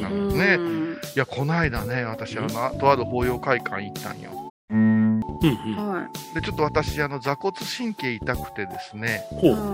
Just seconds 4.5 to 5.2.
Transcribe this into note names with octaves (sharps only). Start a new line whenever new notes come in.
A2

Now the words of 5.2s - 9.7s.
うんうん。はで、ちょっと私、あの、座骨神経痛くてですね、